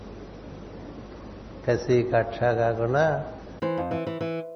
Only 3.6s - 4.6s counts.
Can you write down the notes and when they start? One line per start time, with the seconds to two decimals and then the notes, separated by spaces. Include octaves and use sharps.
3.62 E3 C5
3.77 F2
3.91 E3
4.07 E3
4.21 E3